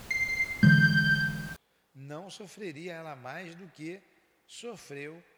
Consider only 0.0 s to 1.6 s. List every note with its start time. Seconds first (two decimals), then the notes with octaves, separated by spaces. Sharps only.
0.11 C7
0.63 D3 E3 G#3 G6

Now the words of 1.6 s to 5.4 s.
não sofreria ela mais do que sofreu